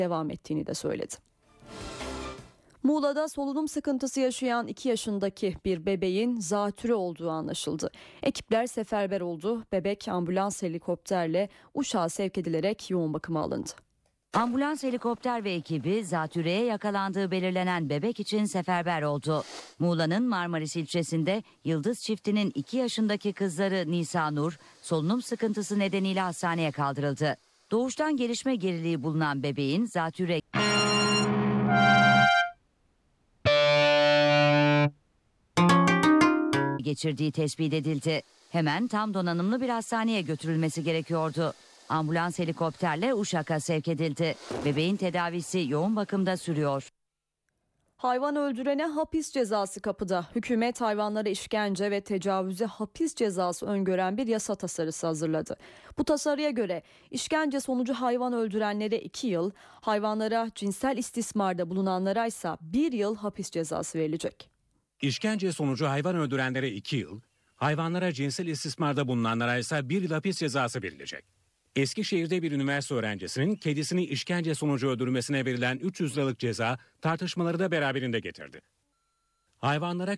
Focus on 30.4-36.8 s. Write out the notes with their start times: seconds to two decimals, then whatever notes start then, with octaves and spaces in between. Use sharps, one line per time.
30.55 C2 G#3 F6
31.69 F5 G5
33.46 D3 D5
35.57 F3
35.69 C#4
35.87 G4
36.03 D#4
36.21 F4
36.53 C#3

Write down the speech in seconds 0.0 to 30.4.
devam ettiğini de söyledi. Muğla'da solunum sıkıntısı yaşayan 2 yaşındaki bir bebeğin zatürre olduğu anlaşıldı. Ekipler seferber oldu. Bebek ambulans helikopterle Uşak'a sevk edilerek yoğun bakıma alındı. Ambulans helikopter ve ekibi zatürreye yakalandığı belirlenen bebek için seferber oldu. Muğla'nın Marmaris ilçesinde Yıldız çiftinin 2 yaşındaki kızları Nisa Nur solunum sıkıntısı nedeniyle hastaneye kaldırıldı. Doğuştan gelişme geriliği bulunan bebeğin zatürre